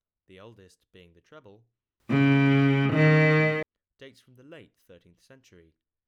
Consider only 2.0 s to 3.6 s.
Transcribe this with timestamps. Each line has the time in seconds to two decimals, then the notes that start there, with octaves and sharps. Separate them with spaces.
2.10 C#3
2.93 D#3